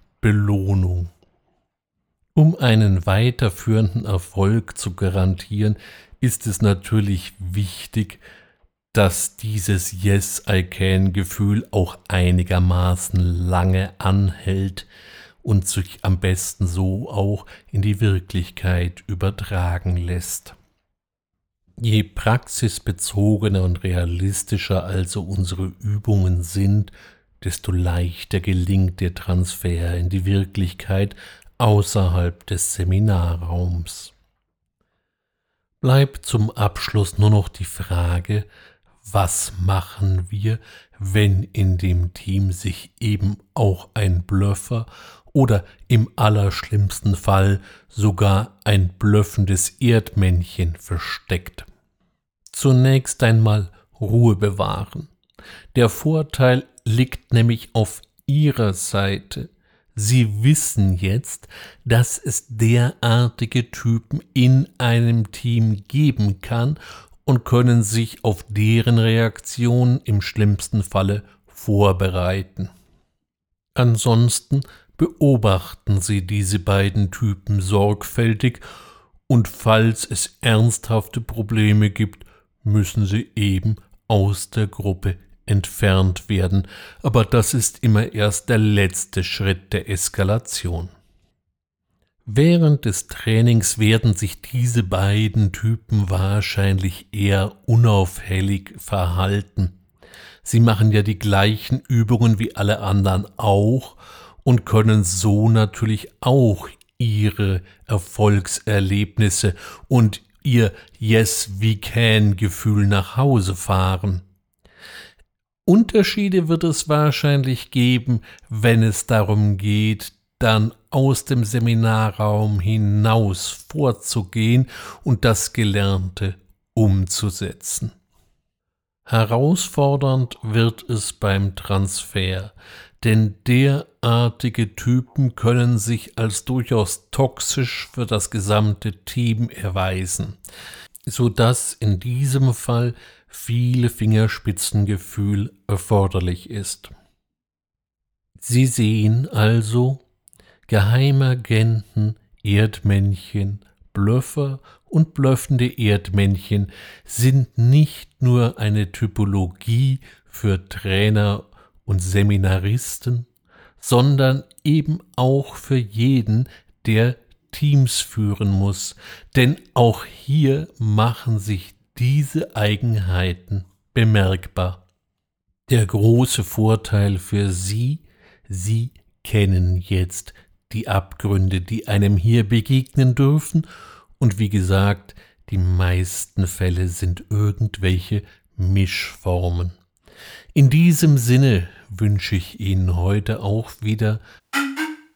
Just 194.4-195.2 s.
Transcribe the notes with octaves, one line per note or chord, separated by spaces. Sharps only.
C#4
D#4